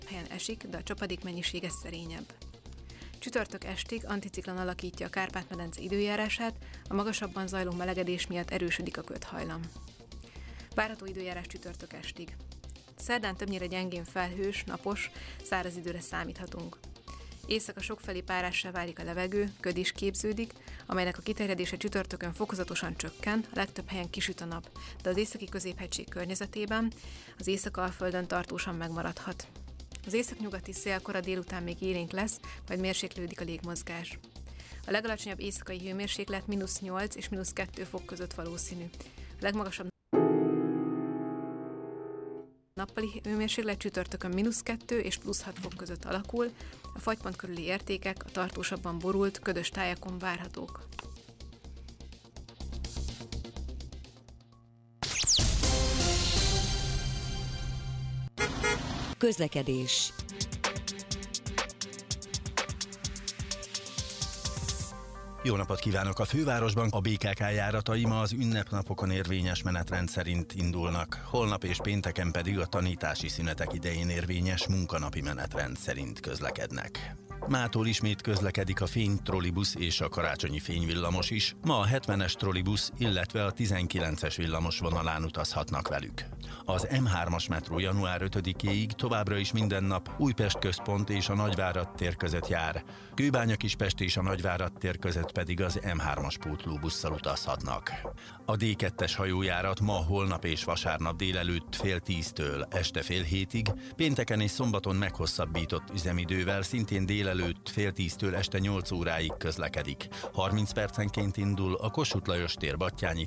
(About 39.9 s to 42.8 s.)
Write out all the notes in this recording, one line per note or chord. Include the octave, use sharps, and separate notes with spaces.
C3 D#3 E3 F#4 G#4 A4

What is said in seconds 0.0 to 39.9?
helyen esik, de a csapadék mennyisége szerényebb. Csütörtök estig anticiklon alakítja a Kárpát-medence időjárását, a magasabban zajló melegedés miatt erősödik a köthajlam. Várható időjárás csütörtök estig. Szerdán többnyire gyengén felhős, napos, száraz időre számíthatunk. Éjszaka sokfelé párássá válik a levegő, köd is képződik, amelynek a kiterjedése csütörtökön fokozatosan csökken, a legtöbb helyen kisüt a nap, de az északi középhegység környezetében az észak-alföldön tartósan megmaradhat. Az északnyugati szél kora délután még élénk lesz, majd mérséklődik a légmozgás. A legalacsonyabb éjszakai hőmérséklet mínusz 8 és mínusz 2 fok között valószínű. A legmagasabb